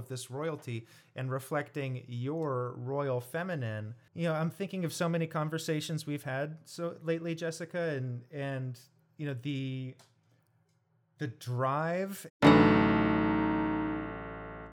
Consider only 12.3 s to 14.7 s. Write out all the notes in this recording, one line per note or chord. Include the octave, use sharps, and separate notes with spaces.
A1 D3 E3 F#3 A3 D#4 F#5